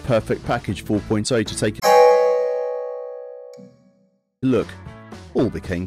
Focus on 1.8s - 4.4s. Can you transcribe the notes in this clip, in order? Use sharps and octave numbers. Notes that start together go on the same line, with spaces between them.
B4 C#5 D#5 G5 G#5 C6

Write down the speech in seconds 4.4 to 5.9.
a look, all became